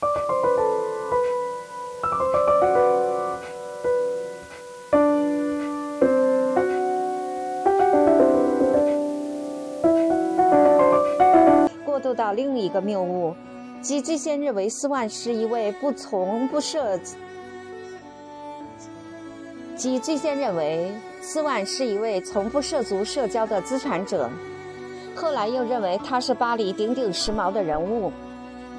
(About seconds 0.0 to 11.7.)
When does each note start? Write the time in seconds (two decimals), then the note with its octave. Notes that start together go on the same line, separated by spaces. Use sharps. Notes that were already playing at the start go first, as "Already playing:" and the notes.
0.02 D5 D6
0.16 D5 D6
0.29 C5 C6
0.43 B4 B5
0.57 A4 A5
1.12 B4 B5
2.03 E6
2.12 D6
2.20 C5 C6
2.34 D5 D6
2.48 D5 D6
2.62 F#4 F#5
2.75 B4
3.84 B4
4.93 D4 D5
6.01 C4 C5
6.56 F#4 F#5
7.66 G4 G5
7.79 F#4 F#5
7.93 D4 D5
8.06 E4 E5
8.20 C4 C5
8.34 B4
8.47 B4
8.60 C4 C5
8.74 D4 D5
9.84 E4 E5
10.10 F#4 F#5
10.38 F#4 F#5
10.52 D4 D5
10.65 D4 D5
10.79 C5 C6
10.92 D5 D6
11.20 F#4 F#5
11.33 E4 E5
11.47 D4 D5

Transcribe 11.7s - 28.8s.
过渡到另一个谬误，即最先认为斯万是一位不从不涉，即最先认为斯万是一位从不涉足社交的资产者。后来又认为他是巴黎鼎鼎时髦的人物，